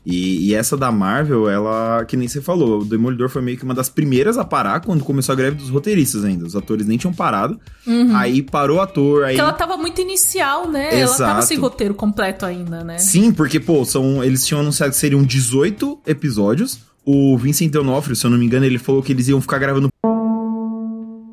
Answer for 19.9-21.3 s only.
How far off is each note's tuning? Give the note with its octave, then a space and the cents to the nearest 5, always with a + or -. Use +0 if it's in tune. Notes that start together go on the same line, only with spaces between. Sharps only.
A3 +25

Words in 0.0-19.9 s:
E, e, essa da Marvel, ela, que nem você falou, o Demolidor foi meio que uma das primeiras a parar quando começou a greve dos roteiristas ainda. Os atores nem tinham parado. Uhum. Aí parou o ator. Aí... Porque ela tava muito inicial, né? Exato. Ela tava sem roteiro completo ainda, né? Sim, porque, pô, são, eles tinham anunciado que seriam 18 episódios. O Vincent D'Onofrio, se eu não me engano, ele falou que eles iam ficar gravando